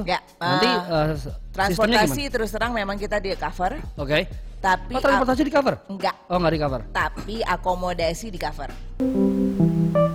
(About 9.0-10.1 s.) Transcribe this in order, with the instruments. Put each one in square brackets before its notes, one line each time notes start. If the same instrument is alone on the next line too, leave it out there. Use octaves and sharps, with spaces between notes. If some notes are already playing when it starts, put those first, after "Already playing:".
Already playing: [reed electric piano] C4 B4
G3
E3
D5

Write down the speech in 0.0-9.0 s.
Ya, Nanti sistemnya transportasi terus terang memang kita di cover Oke. tapi Oh, transportasi di cover? enggak Oh, nggak di cover. tapi akomodasi di cover